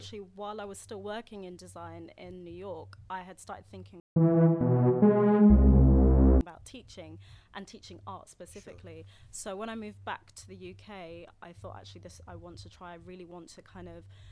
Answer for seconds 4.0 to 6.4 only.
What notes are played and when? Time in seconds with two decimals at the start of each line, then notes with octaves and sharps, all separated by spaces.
4.16 E3
4.61 B2
5.02 G#3
5.50 C2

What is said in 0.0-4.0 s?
actually, while I was still working in design in New York, I had started thinking